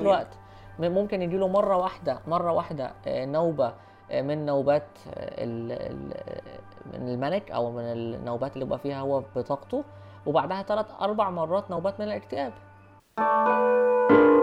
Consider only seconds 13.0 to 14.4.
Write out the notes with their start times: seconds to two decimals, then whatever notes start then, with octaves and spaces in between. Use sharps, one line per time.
13.17 A3 D5
13.46 B4 F#5
14.09 C#4 D4 F4 G#4 A#4 B4